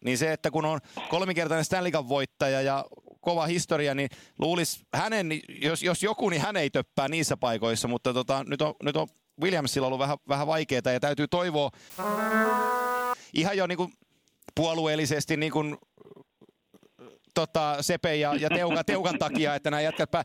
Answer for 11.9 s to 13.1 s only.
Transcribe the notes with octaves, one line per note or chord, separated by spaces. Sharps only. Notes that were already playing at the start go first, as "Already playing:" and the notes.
F#3
G#3
A3
A3
B3